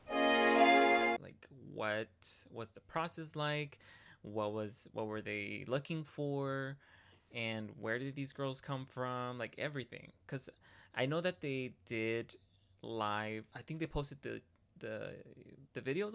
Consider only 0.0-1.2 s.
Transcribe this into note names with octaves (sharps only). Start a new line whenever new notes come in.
A#3 C#4 F4 G#4 D#5
F5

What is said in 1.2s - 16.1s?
like what was the process like, what was what were they looking for, and where did these girls come from, like everything. Because I know that they did live. I think they posted the the the videos